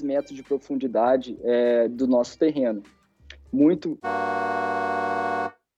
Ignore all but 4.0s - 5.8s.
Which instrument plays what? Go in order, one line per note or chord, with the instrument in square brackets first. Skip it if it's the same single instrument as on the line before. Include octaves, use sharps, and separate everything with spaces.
[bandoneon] G2 A#3 F#4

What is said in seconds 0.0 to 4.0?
metros de profundidade é, do nosso terreno muito,